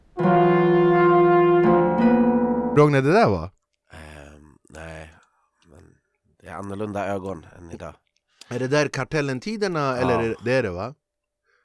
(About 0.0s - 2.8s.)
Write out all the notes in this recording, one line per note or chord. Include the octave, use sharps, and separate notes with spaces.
E3 F#3 F4
D2 F3
A#3 B3 B4